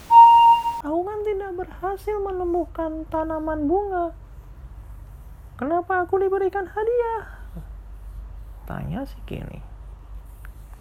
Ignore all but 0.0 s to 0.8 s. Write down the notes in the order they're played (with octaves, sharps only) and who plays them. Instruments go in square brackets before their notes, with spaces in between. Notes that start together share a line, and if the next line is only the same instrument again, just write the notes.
[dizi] A#5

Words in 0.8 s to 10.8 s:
Aku kan tidak berhasil menemukan tanaman bunga. Kenapa aku diberikan hadiah? Tanya si Kini.